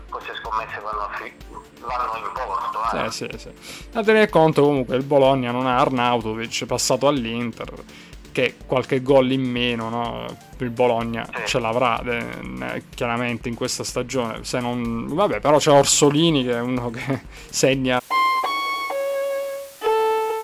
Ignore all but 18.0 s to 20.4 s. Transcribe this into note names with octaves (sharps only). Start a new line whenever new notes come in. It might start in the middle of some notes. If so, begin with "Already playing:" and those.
C6
C#6
C#5
A4